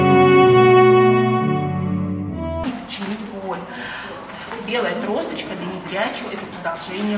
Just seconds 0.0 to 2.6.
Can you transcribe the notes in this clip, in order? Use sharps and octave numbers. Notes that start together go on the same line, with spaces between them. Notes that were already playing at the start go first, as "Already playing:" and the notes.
Already playing: F#2 C#3 G3 B3 F#4
B2 A3
G2 D3 F#3
E2 E4